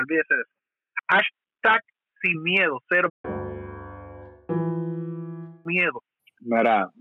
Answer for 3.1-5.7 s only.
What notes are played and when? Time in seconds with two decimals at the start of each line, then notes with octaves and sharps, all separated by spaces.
3.24 G1 D2
4.49 E3 F3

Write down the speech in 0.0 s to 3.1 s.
olvídese de eso. Hashtag sin miedo, cero